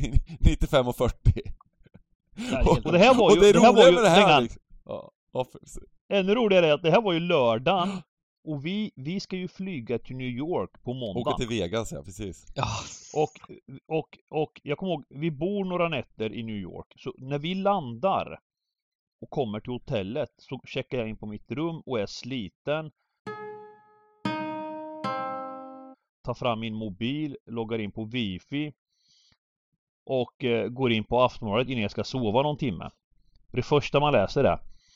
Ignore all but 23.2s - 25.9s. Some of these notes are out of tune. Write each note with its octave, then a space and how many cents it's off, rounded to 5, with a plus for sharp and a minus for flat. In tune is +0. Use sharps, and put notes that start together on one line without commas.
G#4 +35
D#4 +0
C4 +15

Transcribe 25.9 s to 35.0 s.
Tar fram min mobil, loggar in på wifi. Och eh, går in på Aftonbladet innan jag ska sova någon timme. För det första man läser är